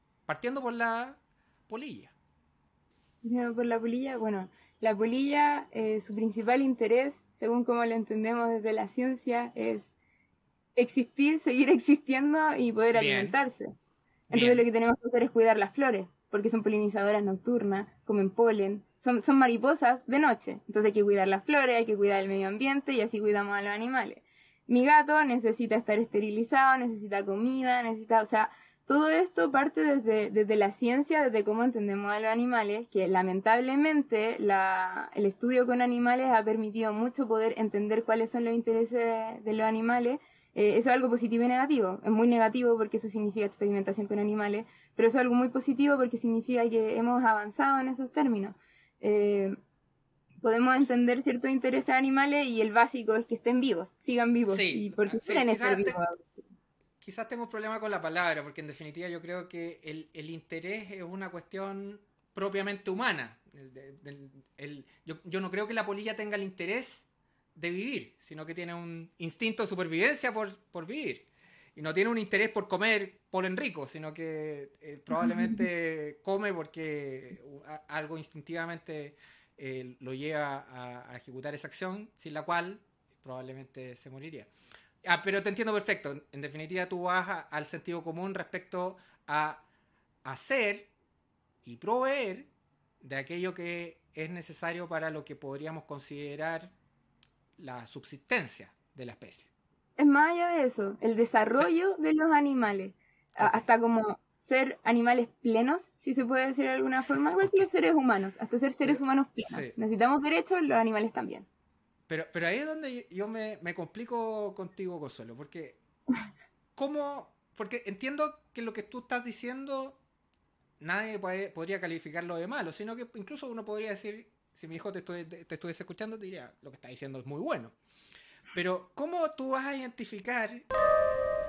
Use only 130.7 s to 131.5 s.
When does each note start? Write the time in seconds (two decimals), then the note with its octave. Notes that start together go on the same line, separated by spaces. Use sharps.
130.71 C5
130.74 D#5
130.78 D5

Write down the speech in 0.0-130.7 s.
Partiendo por la polilla. Por la polilla, bueno, la polilla, eh, su principal interés, según como lo entendemos desde la ciencia, es existir, seguir existiendo y poder alimentarse. Entonces lo que tenemos que hacer es cuidar las flores, porque son polinizadoras nocturnas, comen polen, son, son mariposas de noche. Entonces hay que cuidar las flores, hay que cuidar el medio ambiente y así cuidamos a los animales. Mi gato necesita estar esterilizado, necesita comida, necesita, o sea, todo esto parte desde, desde la ciencia, desde cómo entendemos a los animales, que lamentablemente la, el estudio con animales ha permitido mucho poder entender cuáles son los intereses de los animales eh, eso es algo positivo y negativo. Es muy negativo porque eso significa experimentación con animales, pero eso es algo muy positivo porque significa que hemos avanzado en esos términos. Eh, podemos entender ciertos intereses animales y el básico es que estén vivos, sigan vivos, y porque quieren estar vivos. quizás tengo un problema con la palabra, porque en definitiva yo creo que el, interés es una cuestión propiamente humana. yo, yo no creo que la polilla tenga el interés de vivir, sino que tiene un instinto de supervivencia por, vivir. Y no tiene un interés por comer polen rico, sino que eh, probablemente come porque algo instintivamente eh, lo lleva a, ejecutar esa acción, sin la cual probablemente se moriría. Ah, pero te entiendo perfecto. En definitiva, tú vas al sentido común respecto a hacer y proveer de aquello que es necesario para lo que podríamos considerar la subsistencia de la especie. Es más allá de eso, el desarrollo de los animales, hasta como ser animales plenos, si se puede decir de alguna forma, igual que los seres humanos, hasta ser seres humanos plenos. Necesitamos derechos, los animales también. Pero, pero ahí es donde yo me, me complico contigo, Consuelo, porque ¿cómo? Porque entiendo que lo que tú estás diciendo nadie podría calificarlo de malo, sino que incluso uno podría decir si mi hijo te, estuviese escuchando, te diría, lo que está diciendo es muy bueno. Pero, ¿cómo tú vas a identificar